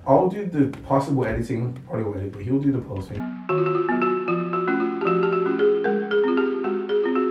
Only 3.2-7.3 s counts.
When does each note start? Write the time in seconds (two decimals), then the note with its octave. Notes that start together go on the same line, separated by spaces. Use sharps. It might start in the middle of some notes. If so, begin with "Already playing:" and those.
Already playing: F#3 B3
3.49 D#3 F#4
3.58 F4
3.66 F#4
3.75 F4
3.89 F#3 B3
4.02 F#4
4.28 F3 F4
4.53 F#4
4.67 A3 C#4 F4
4.80 F4
5.01 G4
5.06 F3 F#4
5.23 G4
5.33 F#4
5.46 A3 C#4 F4
5.59 G#4
5.84 G#3 A#4
6.11 G#4
6.24 C4 F4
6.37 G4
6.64 G#3 F#4
6.89 G#4
7.04 C4 F4
7.15 F#4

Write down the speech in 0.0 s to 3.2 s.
I'll do the possible editing. Probably will edit, but he'll do the posting.